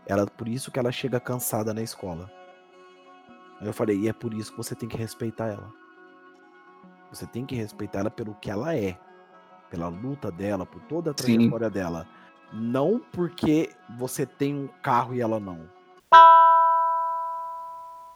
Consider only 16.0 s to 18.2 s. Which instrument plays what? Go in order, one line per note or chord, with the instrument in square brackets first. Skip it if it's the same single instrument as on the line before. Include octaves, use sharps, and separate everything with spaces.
[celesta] E5 B5 E6 G6